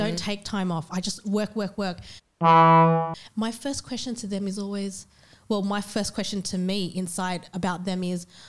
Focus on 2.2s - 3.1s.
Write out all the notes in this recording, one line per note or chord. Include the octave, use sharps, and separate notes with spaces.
E3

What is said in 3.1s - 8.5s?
My first question to them is always, well, my first question to me inside about them is,